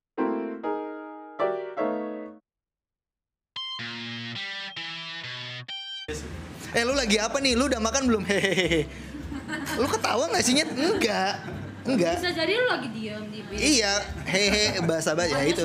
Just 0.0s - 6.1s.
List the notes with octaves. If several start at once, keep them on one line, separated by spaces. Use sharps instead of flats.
A3 A#3 C4 E4 F#4
D#4 G#4 A#4
F#4 G4 A#4 D5 E5
A3 B3 D#4 C#5 E5 F5
C6
A#2
G3
E3
B2
G5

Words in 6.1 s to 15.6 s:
Eh lu lagi apa nih? Lu udah makan belum? Hehehe. Lu ketawa nggak sih Nyet? Enggak. Enggak. Bisa jadi lu lagi diem di. Iya, hehe bahasa bahasa ya itu.